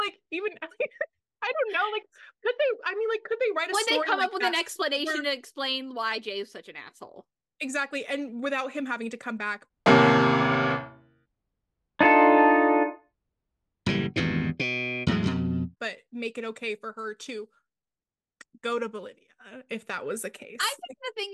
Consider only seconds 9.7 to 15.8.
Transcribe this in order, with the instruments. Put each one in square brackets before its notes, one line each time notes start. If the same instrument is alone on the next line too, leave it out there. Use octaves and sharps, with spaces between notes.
[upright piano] A1 D#2 C3 A#3
[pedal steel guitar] D4 D#4 F4 A4
[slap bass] F#1 A2 E3 G3
G#1 E2 G2 B2
B2
E2 A2 F#3 G#3
F2 B2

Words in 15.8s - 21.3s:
but make it okay for her to go to Bolivia if that was the case. I think the thing